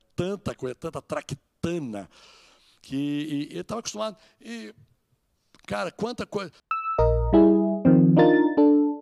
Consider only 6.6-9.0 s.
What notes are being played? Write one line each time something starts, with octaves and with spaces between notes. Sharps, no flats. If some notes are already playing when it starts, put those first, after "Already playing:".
E6
A#1 A#4 D#5
G3 E4 G#4
D#3 F3 C4
D4 D#4 F4 A#4 A6
D4 A4